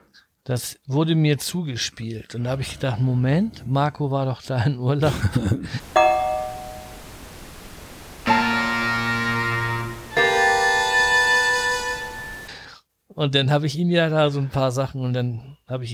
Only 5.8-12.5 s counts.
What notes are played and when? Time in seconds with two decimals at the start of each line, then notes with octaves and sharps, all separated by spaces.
5.96 D#5 F#5 A#5 D6
8.27 A#2 A#3 F4 A#4 C#5 F#5 A5
10.17 A#3 G4 B4 A5 A6